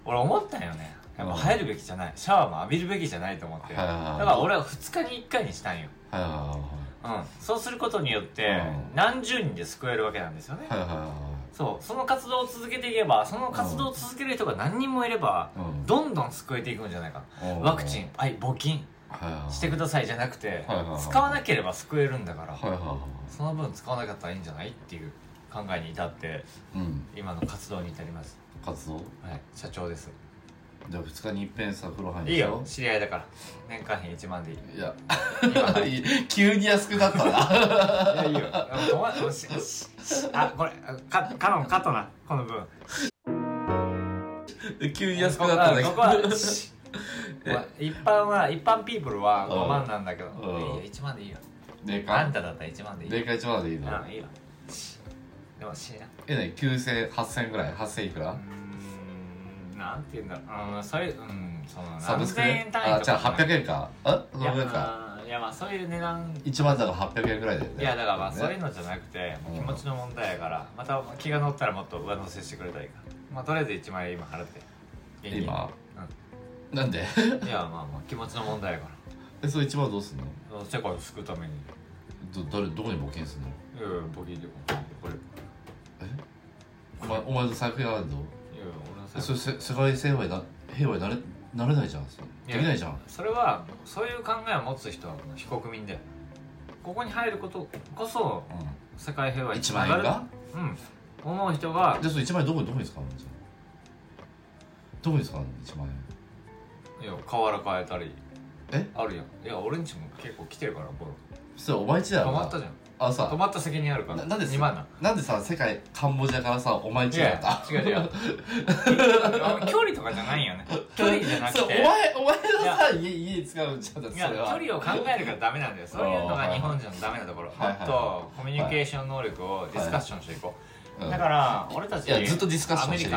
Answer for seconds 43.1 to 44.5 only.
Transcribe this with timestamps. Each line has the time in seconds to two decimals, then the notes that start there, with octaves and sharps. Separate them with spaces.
43.27 B2 E3 A#3 D#4
43.67 F#2 F#4 A4 A#4 C#5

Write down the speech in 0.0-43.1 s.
俺思ったんよねやっぱ入るべきじゃない。シャワーも浴びるべきじゃないと思ってだから俺は2日に1回にしたんよ。うん、そうすることによってうん。何十人で救えるわけなんですよね、そう。その活動を続けていけばその活動を続ける人が何人もいれば、うん。どんどん救えていくんじゃないか。うん。ワクチン。はい。募金。してくださいじゃなくて、使わなければ救えるんだから、その分使わなかったらいいんじゃないっていう考えに至っていうん。今の活動に至ります。活動？はい。社長です じゃあ2日に一遍さ風呂入るいいよ。知り合いだから。年間費1万でいい。いや。今急に安くなったな。いやいいよ。あこれかカノンカットなこの分。